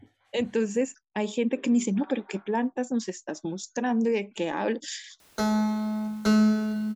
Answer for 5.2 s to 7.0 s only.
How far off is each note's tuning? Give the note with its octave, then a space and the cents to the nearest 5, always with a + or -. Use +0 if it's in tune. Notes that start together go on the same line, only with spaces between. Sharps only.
A3 -45
A3 -40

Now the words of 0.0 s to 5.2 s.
Entonces, hay gente que me dice, no, pero ¿qué plantas nos estás mostrando y de qué hablas?